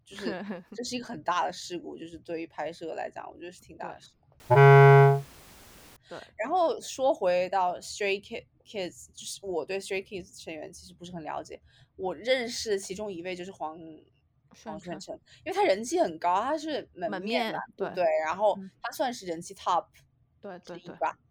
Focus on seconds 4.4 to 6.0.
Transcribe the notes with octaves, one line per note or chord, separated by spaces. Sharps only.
B2
C#3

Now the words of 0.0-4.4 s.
就是这是一个很大的事故，就是对于拍摄来讲，我觉得是挺大的事故。